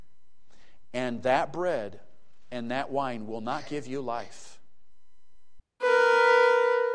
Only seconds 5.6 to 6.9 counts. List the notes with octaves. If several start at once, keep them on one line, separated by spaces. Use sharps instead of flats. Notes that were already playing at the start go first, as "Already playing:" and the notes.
A#4 B4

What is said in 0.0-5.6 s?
And that bread and that wine will not give you life.